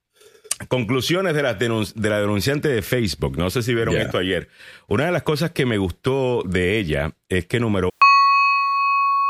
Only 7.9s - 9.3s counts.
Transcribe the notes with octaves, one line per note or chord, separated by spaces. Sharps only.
C#6